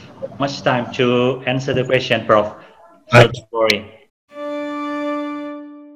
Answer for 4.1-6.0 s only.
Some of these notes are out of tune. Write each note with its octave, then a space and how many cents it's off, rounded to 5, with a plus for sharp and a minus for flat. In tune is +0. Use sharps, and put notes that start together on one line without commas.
D4 +0 D5 -5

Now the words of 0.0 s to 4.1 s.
much time to answer the question, Prof. So Okay. don't worry.